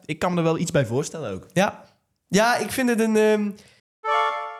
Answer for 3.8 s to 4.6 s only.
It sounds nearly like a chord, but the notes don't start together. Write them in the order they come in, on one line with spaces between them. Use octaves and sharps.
A4 D5 C#6 F5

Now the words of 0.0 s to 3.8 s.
Ik kan me er wel iets bij voorstellen ook. Ja, ja ik vind het een. ehm,